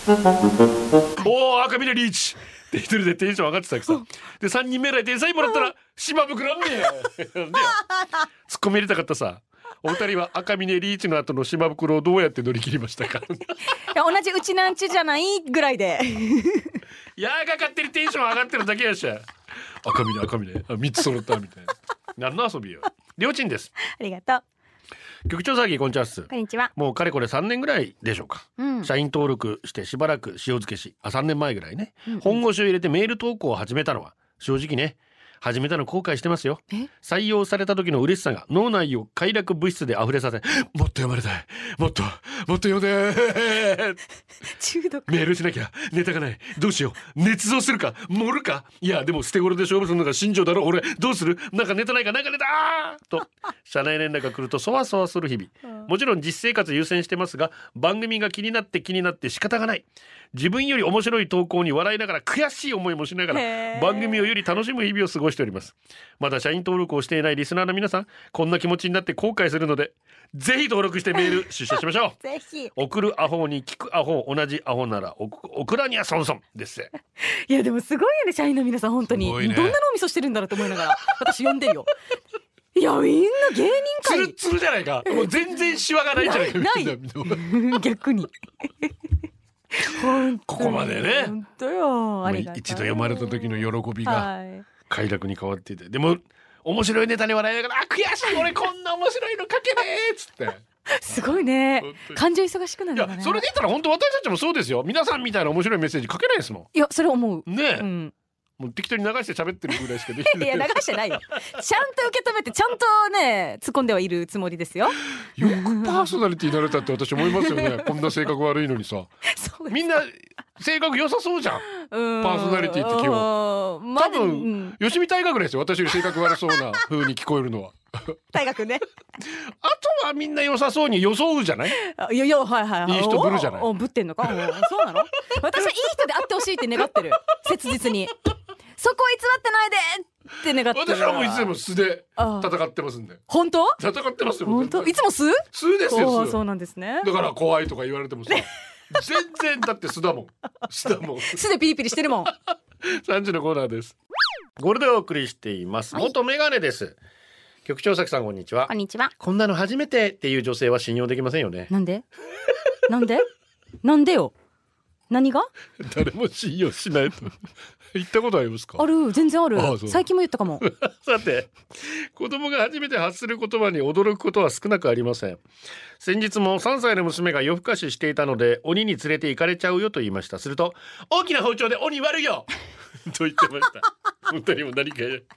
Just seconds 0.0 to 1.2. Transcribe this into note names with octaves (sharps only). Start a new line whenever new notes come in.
G#3
F#3
G#2
A#2
D#3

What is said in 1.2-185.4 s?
おお赤峰リーチで一人でテンション上がってたわけさ。で、三人目来店サインもらったら島袋ねでよ突っ込み入れたかったさ。お二人は赤峰リーチの後の島袋をどうやって乗り切りましたか？いや同じうちなんちじゃないぐらいで。い やーが勝手にテンション上がってるだけやしゃ。赤峰赤峰。あ、三つ揃ったみたいな。何の遊びよ。りょうちんです。ありがとう。局長騒ぎこんにちは。こんにちは。もうかれこれ3年ぐらいでしょうか。うん社員登録してしばらく塩漬けし、あ、3年前ぐらいね。本腰を入れてメール投稿を始めたのは、正直ね、始めたの後悔してますよ。え？採用された時の嬉しさが脳内を快楽物質で溢れさせ、もっと読まれたい。もっと、もっと読んで中毒。メールしなきゃ。ネタがない。どうしよう。捏造するか？盛るか？いや、でも捨て頃で勝負するのが新庄だろ？俺、どうする？なんかネタないか？なんかネタと、社内連絡が来るとそわそわする日々。もちろん実生活優先してますが、番組が気になって気になって仕方がない。自分より面白い投稿に笑いながら悔しい思いもしながら、番組をより楽しむ日々を過ごしております。まだ社員登録をしていないリスナーの皆さん、こんな気持ちになって後悔するので、ぜひ登録してメール 出社しましょう。ぜひ。送るアホに聞くアホ同じアホならおオクラにはソンソンですいやでもすごいよね、社員の皆さん、本当に。ねどんな脳みそしてるんだろうと思いながら、私読んでるよ。いや、みんな芸人界。ツルッツルじゃないかもう全然シワがないじゃないかないな 逆に。ここまでね本当よ。ありがたい一度読まれた時の喜びがはい。快楽に変わっていて。でも面白いネタに笑いながら「あ悔しい俺こんな面白いの書けねえ」っつって。すごいね。感情忙しくなるいや。それで言ったら本当私たちもそうですよ。皆さんみたいな面白いメッセージ書けないですもいや、それ思う。んねえ、うん。もう適当に流して喋ってるぐらいしかできいない。や、流してないよ。ちゃんと受け止めて、ちゃんとね、突っ込んではいるつもりですよ。よくパーソナリティになれたって私思いますよね。こんな性格悪いのにさ。みんな性格良さそうじゃんうんパーソナリティって基本。まあ多分、吉見大学ぐらいですよ。私より性格悪そうな風に聞こえるのは。大学ね。あとはみんな良さそうに装うじゃない？あいやいや、はいはいはい。いい人ぶるじゃない？おおぶってんのか？おそうなの？私はいい人であってほしいって願ってる。切実に。そこ偽ってないでって願ってる。私はもういつでも素で戦ってますんで。本当？戦ってますよ。本当？いつも素？素ですよ、そうなんですね。だから怖いとか言われてもさ。全然だって素だもん。素だもん。素でピリピリしてるもん。3時のコーナーです。ゴールデンお送りしています。元メガネです。局長崎さんこんにちはこん。にちは。こんなの初めてっていう女性は信用できませんよね。なんで？なんで？なんでよ？何が？誰も信用しないと。言ったことありますか？ある全然あるあそう最近も言ったかも。さて、子供が初めて発する言葉に驚くことは少なくありません。先日も3歳の娘が夜更かししていたので、鬼に連れて行かれちゃうよと言いました。すると、大きな包丁で鬼割るよと言ってました。お二人も何か